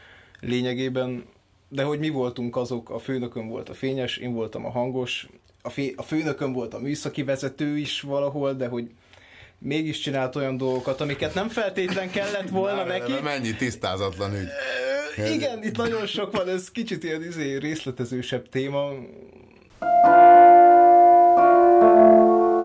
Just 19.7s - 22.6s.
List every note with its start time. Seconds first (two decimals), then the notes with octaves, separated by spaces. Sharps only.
19.82 F5
20.03 D4 F4 B4
20.35 D5
21.37 F4 F#4 D5
21.81 A3